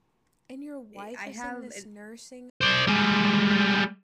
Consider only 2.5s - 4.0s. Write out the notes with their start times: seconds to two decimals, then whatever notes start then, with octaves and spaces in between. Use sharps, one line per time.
2.61 C5 D5
2.87 G3 G#3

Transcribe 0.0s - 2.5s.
and your wife I is have in this nursing